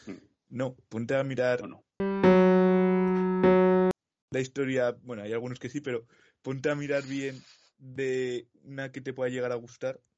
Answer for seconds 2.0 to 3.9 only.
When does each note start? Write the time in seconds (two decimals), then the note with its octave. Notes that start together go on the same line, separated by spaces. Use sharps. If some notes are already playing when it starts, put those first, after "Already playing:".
Already playing: G3
2.24 F#3
3.43 F#3